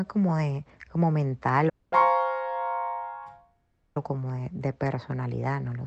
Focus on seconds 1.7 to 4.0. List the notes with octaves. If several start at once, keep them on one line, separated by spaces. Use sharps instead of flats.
C5 F5 G#5 A#5 C6 C#6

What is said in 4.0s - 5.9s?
o como de, de personalidad, no lo